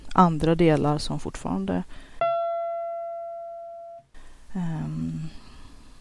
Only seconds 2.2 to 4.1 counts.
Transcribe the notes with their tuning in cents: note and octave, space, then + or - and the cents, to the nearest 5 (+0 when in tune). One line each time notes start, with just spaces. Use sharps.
E5 +45